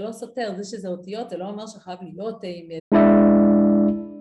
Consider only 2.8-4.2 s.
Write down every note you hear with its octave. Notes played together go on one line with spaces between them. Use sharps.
G#3 D4 E4 D5 E5